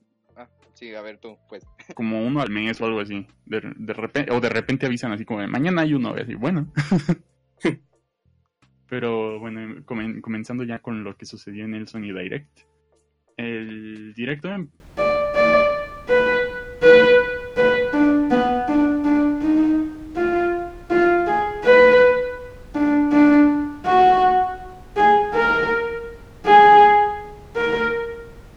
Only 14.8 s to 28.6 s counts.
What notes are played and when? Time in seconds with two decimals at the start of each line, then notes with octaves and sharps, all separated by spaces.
14.98 D5
15.35 D5
16.08 B4
16.83 B4
17.57 B4
17.93 D4
18.31 B3
18.68 D4
19.05 D4
19.42 D#4
20.16 F4
20.90 F4
21.27 G#4
21.64 B4
22.75 D4
23.12 D4
23.86 F#4
24.97 G#4
25.34 A#4
26.45 G#4
27.56 A#4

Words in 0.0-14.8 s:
Ah, sí, a ver tú, pues. como uno al mes o algo así. De, repente, o de repente avisan así como, mañana hay uno, y así, bueno. Pero bueno, comen- comenzando ya con lo que sucedió en el Sony Direct. El directo